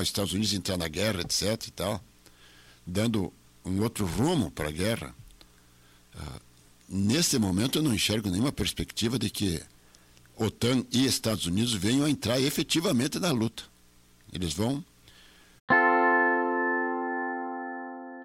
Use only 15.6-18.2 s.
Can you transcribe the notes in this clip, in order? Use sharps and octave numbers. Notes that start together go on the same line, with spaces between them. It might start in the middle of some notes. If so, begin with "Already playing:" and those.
C4 F4 A4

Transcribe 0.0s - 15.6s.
os Estados Unidos entrar na guerra, etc. e tal, dando um outro rumo para a guerra, uh, nesse momento eu não enxergo nenhuma perspectiva de que OTAN e Estados Unidos venham a entrar efetivamente na luta. Eles vão